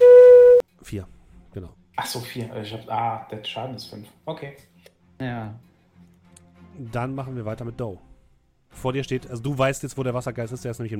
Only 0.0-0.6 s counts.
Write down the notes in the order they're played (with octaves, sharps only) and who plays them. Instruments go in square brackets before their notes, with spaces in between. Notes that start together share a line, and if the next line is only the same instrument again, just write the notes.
[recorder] B4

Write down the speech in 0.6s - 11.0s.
Vier, genau. Ach so, vier. Ich hab, ah, der Schaden ist fünf. Okay. Ja. Dann machen wir weiter mit Doe. Vor dir steht, also du weißt jetzt, wo der Wassergeist ist, der ist nämlich im